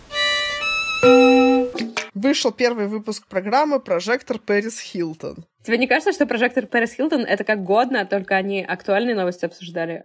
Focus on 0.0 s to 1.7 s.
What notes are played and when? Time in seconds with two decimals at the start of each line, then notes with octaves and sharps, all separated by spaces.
0.12 D5 B6
0.62 E6
1.03 C4 B4